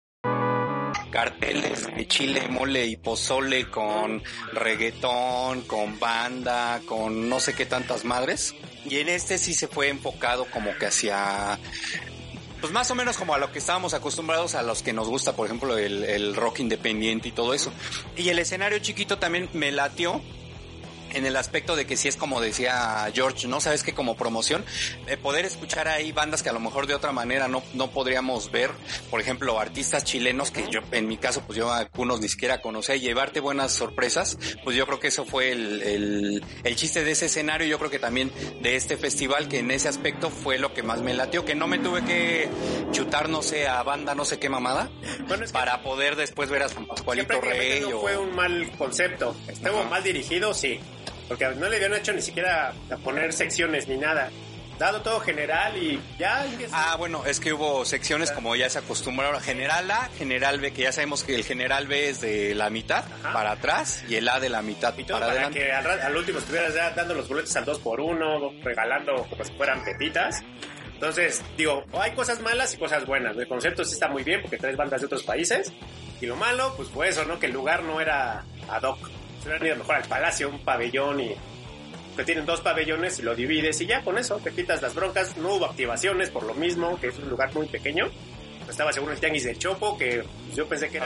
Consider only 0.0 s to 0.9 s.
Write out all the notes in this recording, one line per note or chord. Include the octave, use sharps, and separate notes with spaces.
B2 G#3 D4 B4
C#5
B4
C#3 G#3 D4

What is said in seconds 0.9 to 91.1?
carteles de chile, mole y pozole con reggaetón, con banda, con no sé qué tantas madres. Y en este sí se fue enfocado como que hacia pues más o menos como a lo que estábamos acostumbrados a los que nos gusta, por ejemplo, el, el rock independiente y todo eso. Y el escenario chiquito también me latió en el aspecto de que si es como decía George, ¿no? Sabes que como promoción, eh, poder escuchar ahí bandas que a lo mejor de otra manera no, no podríamos ver, por ejemplo, artistas chilenos que yo, en mi caso, pues yo a algunos ni siquiera conocía, y llevarte buenas sorpresas, pues yo creo que eso fue el, el, el chiste de ese escenario, yo creo que también de este festival, que en ese aspecto fue lo que más me latió, que no me tuve que chutar, no sé, a banda, no sé qué mamada, para poder después ver a San Pascualito Rey. No fue un mal concepto, estuvo mal dirigido, sí, porque no le habían hecho ni siquiera a poner secciones ni nada. Dado todo general y ya. Ah, bueno, es que hubo secciones como ya se acostumbraron. General A, General B, que ya sabemos que el General B es de la mitad para atrás y el A de la mitad y para, adelante. que al, último estuvieras ya dando los boletos al 2 por 1 regalando como si fueran pepitas. Entonces, digo, hay cosas malas y cosas buenas. El concepto sí está muy bien porque traes bandas de otros países. Y lo malo, pues fue eso, ¿no? Que el lugar no era ad hoc se hubieran ido mejor al palacio, un pabellón y que tienen dos pabellones y lo divides y ya con eso te quitas las broncas. No hubo activaciones por lo mismo, que es un lugar muy pequeño. Estaba seguro el tianguis del Chopo, que yo pensé que era.